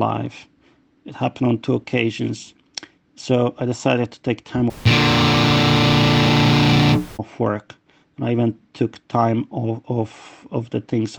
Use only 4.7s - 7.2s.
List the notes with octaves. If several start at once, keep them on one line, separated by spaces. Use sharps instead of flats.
A#2 D3